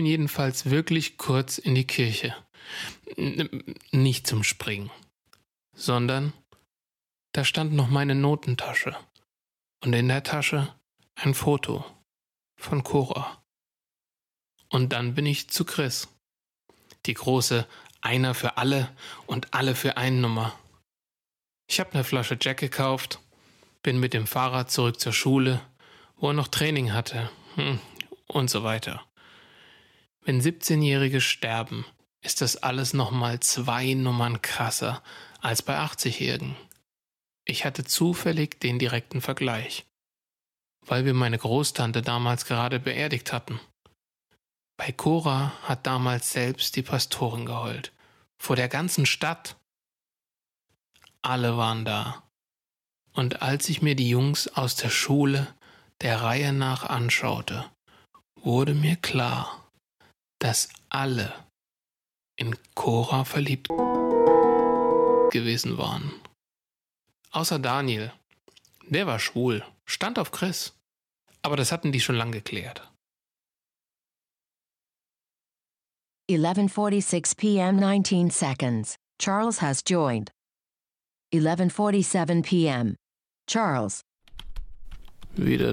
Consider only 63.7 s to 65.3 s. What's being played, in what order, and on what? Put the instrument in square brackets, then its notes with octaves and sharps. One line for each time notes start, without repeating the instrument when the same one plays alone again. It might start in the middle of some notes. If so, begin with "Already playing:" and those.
Already playing: [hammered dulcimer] E3
B3
E4
A#4
E3
B3
E4
A#4
E3
B3